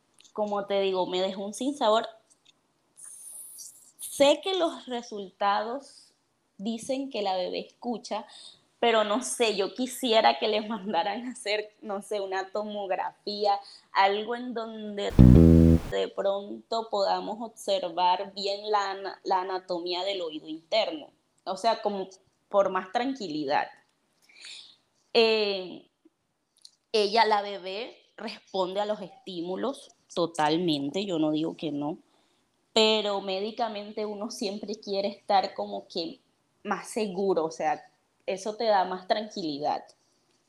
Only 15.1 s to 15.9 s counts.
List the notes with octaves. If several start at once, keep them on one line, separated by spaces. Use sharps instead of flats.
B1
E2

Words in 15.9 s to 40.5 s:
de pronto podamos observar bien la, anatomía del oído interno, o sea, como por más tranquilidad. Eh, ella, la bebé, responde a los estímulos totalmente, yo no digo que no, pero médicamente uno siempre quiere estar como que más seguro, o sea, eso te da más tranquilidad.